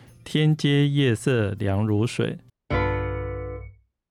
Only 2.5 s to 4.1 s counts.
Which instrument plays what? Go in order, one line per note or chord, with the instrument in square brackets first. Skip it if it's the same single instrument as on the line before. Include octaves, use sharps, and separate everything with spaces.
[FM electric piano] B1 G2 C#7 [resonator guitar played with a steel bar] D3 F4 B4